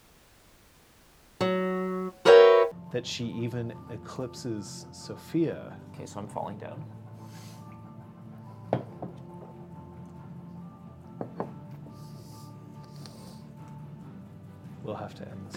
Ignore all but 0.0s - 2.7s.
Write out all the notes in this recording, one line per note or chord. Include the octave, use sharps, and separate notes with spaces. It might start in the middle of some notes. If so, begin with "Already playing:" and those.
F#3
F#4 A#4 B4 C#5 E5 G5